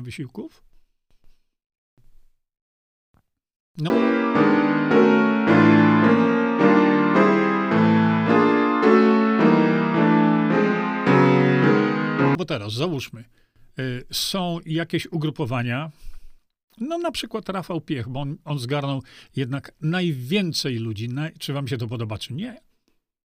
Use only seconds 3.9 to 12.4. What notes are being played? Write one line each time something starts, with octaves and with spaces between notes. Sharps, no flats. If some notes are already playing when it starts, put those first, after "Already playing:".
Already playing: A#3 C#4 E4 G4 B4
D#3 G#3 B3 D4
A3 C#4 F#4 A#4
A2 E3 A3 D4 F4
F3 A#3 C#4
D#3 G3 A#3 D4 F4
G3 C4 E4 G#4 C5
A2 E3 A3
A#3 D4 F4 G#4
A3 C#4 F#4 A4
E3 G3 A#3 D#4
E3 A3 D4
F3 G#3 C4
C#3 F#3 B3
D#3 G#3 B3
C#3 F3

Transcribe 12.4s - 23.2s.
bo teraz, załóżmy, y, są jakieś ugrupowania, no na przykład Rafał Piech, bo on, on zgarnął jednak najwięcej ludzi. czy wam się to podoba, czy nie?